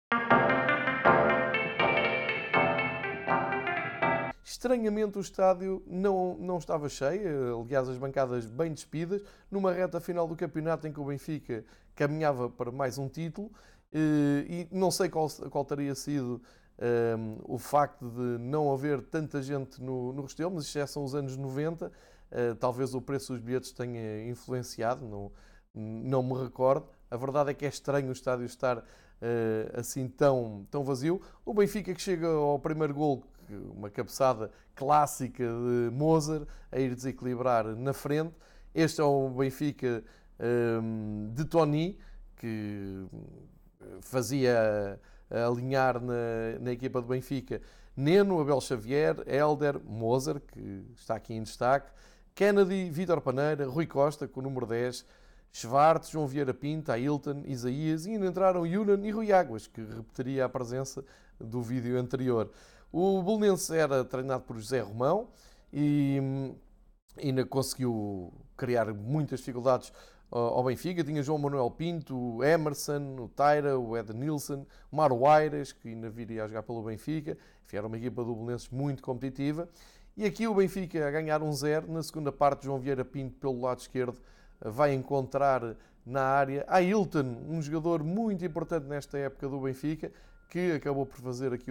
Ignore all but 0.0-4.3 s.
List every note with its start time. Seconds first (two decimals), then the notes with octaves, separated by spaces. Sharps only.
0.12 A#3
0.30 D2 C3 F3 A#3
0.50 C4
0.69 D4
0.87 C4
1.05 D2 C3 F3 A#3
1.30 C4
1.54 A4
1.79 D2 C3 F3 A#4
1.97 A4
2.05 A#4
2.29 A4
2.54 E2 C3 F3 A4
2.78 A4
3.03 G4
3.27 E2 C3 F3 G4
3.52 G4
3.67 F4
3.77 E4
4.02 E2 C3 F3 E4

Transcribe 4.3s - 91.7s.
estranhamente, o estádio não, não estava cheio, aliás, as bancadas bem despidas, numa reta final do campeonato em que o Benfica caminhava para mais um título, e não sei qual, qual teria sido um, o facto de não haver tanta gente no, no Restelo, mas isto já são os anos 90, uh, ah, talvez o preço dos bilhetes tenha influenciado, não, não me recordo. A verdade é que é estranho o estádio estar uh, assim tão, tão vazio. O Benfica que chega ao primeiro gol, uma cabeçada clássica de Mozart, a ir desequilibrar na frente. Este é o Benfica um, de Tony, que fazia alinhar na, na equipa do Benfica Neno, Abel Xavier, Elder, Moser, que está aqui em destaque, Kennedy, Vítor Paneira, Rui Costa, com o número 10, Schwartz, João Vieira Pinto, Ailton, Isaías, e ainda entraram Yunan e Rui Águas, que repetiria a presença do vídeo anterior. O Bolonense era treinado por José Romão e ainda conseguiu criar muitas dificuldades ao Benfica. Tinha João Manuel Pinto, o Emerson, o Taira, o Ed Nilsson, o Mário Aires, que ainda viria a jogar pelo Benfica. Enfim, era uma equipa do Belenenses muito competitiva. E aqui o Benfica a ganhar um zero. Na segunda parte, João Vieira Pinto, pelo lado esquerdo, vai encontrar na área Ailton, um jogador muito importante nesta época do Benfica, que acabou por fazer aqui